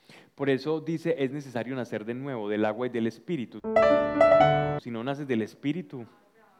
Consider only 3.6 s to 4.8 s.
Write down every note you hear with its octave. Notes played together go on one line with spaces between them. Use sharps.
A3
E5
D5
D4
D4
E5
E5
D3 F#5